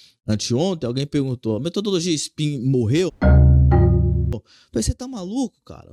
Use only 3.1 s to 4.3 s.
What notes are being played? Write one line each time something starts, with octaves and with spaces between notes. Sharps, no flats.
D2 C3 G3 C4
G2 F3 C4 F4